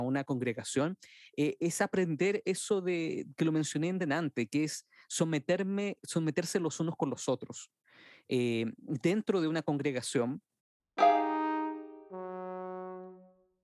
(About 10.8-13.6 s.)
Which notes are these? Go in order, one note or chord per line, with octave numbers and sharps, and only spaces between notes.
D#4 G4 G#4 F5
F#3